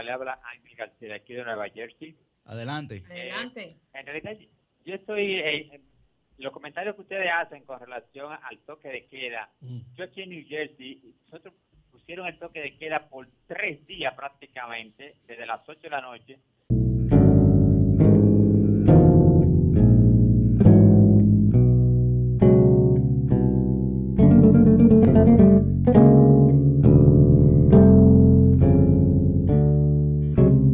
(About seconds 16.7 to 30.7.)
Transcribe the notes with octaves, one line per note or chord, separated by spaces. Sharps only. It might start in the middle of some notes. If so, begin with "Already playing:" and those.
Already playing: B1 A2
G#1 F#2 D3
A1 G#2 D#3
F#1 E2 B2 D#3 F3
A#1 G#2
G3
A1 G#2 E3 F#3
B1 B2
C#2 B2 F#3 G#3
C2 B2
F#1 F#2 D3 A3
A#3
A3
A#3
A3
A#3
A3
A#3
F#1 F2 C3
A3
A#3
G3 A3
B3
D2 C#3 G#3 A#3
E1 D2 C#3
F1 F2 C3 G3 A3
G1 F2 C#3
D2 D3
C#2 C3 F#3 G#3